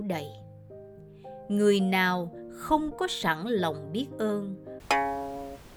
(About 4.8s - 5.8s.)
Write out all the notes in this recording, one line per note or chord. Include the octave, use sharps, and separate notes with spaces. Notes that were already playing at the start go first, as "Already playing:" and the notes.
C#3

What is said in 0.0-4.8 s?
đầy. Người nào không có sẵn lòng biết ơn